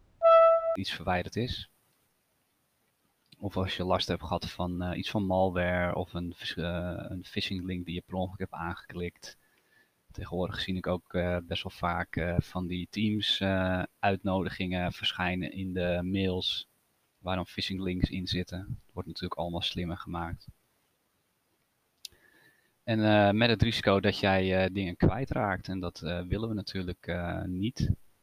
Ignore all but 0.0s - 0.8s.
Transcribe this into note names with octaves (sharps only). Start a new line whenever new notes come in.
E5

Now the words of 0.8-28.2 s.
iets verwijderd is. Of als je last hebt gehad van uh, iets van malware of een, uh, een phishing link die je per ongeluk hebt aangeklikt. Tegenwoordig zie ik ook uh, best wel vaak uh, van die teams uh, uitnodigingen verschijnen in de mails waar dan phishing links in zitten. Het wordt natuurlijk allemaal slimmer gemaakt. En met het risico dat jij dingen kwijtraakt en dat willen we natuurlijk niet.